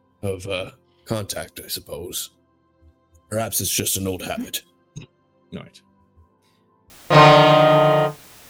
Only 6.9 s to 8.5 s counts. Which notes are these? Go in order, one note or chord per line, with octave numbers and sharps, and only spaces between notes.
D3 D#3 F3